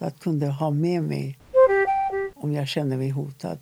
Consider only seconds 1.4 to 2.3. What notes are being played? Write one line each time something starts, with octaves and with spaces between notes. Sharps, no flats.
C5
G4
G5
G4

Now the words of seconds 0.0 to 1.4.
att kunde ha med mig,